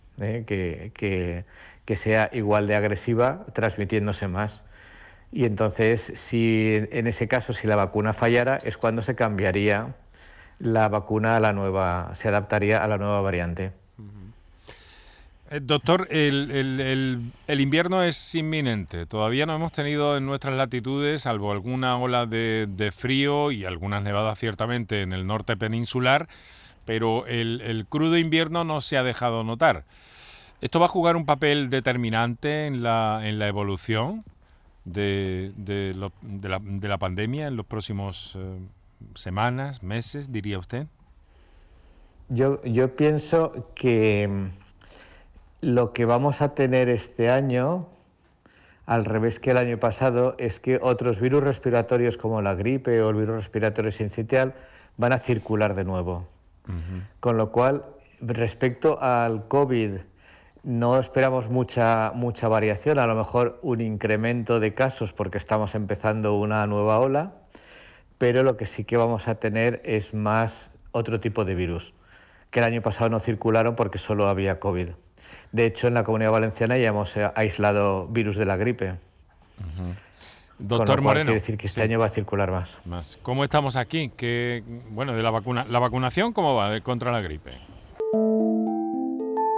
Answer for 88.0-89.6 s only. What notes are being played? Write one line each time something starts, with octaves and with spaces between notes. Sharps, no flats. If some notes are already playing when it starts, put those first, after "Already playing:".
Already playing: A4
A3 E5
E4 F5
E4 G5
C4
A4
A5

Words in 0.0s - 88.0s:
que, que, que sea igual de agresiva, transmitiéndose más. Y entonces, si en ese caso, si la vacuna fallara, es cuando se cambiaría la vacuna a la nueva, se adaptaría a la nueva variante. Eh, doctor, el, invierno es inminente. Todavía no hemos tenido en nuestras latitudes, salvo alguna ola de, de frío y algunas nevadas ciertamente en el norte peninsular, pero el, crudo invierno no se ha dejado notar. ¿Esto va a jugar un papel determinante en la, en la evolución? de, la, de la, pandemia en los próximos eh, semanas, meses, diría usted? Yo, yo pienso que mm, lo que vamos a tener este año, al revés que el año pasado, es que otros virus respiratorios como la gripe o el virus respiratorio sincitial van a circular de nuevo. Con lo cual, respecto al COVID, no esperamos mucha, mucha variación, a lo mejor un incremento de casos porque estamos empezando una nueva ola, pero lo que sí que vamos a tener es más otro tipo de virus, que el año pasado no circularon porque solo había COVID. De hecho, en la Comunidad Valenciana ya hemos eh, aislado virus de la gripe. Doctor Moreno. Quiere decir que este año va a circular más. más. ¿Cómo estamos aquí? ¿Qué, bueno, de la vacuna, ¿la vacunación cómo va contra la gripe?